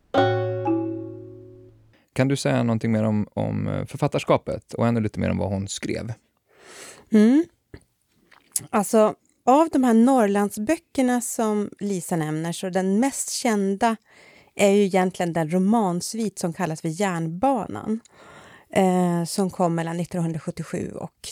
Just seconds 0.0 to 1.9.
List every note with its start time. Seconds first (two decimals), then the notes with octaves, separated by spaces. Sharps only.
0.14 A2 C#4 F#4 C#5 G5
0.65 E4 G#5